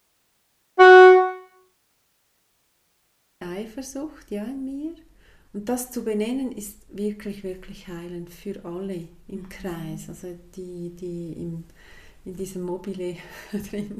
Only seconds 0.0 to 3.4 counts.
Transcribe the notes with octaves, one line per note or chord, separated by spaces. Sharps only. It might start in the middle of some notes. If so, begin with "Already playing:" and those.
F#4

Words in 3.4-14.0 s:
Eifersucht ja in mir. Und das zu benennen ist wirklich, wirklich heilend für alle im mhm. Kreis, also die, die im, in diesem Mobile drin